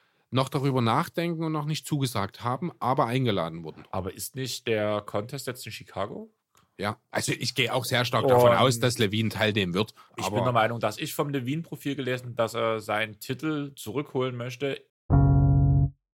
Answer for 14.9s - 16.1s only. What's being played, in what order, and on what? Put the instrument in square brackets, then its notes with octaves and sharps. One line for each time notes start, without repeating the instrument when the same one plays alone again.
[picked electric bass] F#1 B1 C#3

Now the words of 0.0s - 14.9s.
noch darüber nachdenken und noch nicht zugesagt haben, aber eingeladen wurden. Aber ist nicht der Contest jetzt in Chicago? Ja, also ich gehe auch sehr stark davon Und- aus, dass Levine teilnehmen wird. Ich bin der Meinung, dass ich vom Levine-Profil gelesen, dass er seinen Titel zurückholen möchte